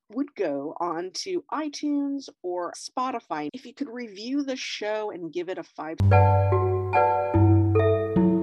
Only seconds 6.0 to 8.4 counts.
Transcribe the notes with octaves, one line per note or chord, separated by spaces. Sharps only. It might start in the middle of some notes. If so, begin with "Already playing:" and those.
Already playing: G2
B4 D5 F#5 A5
F#4
B4 D5 F#5 A5
G2 E4
A4 E5
F#3 E4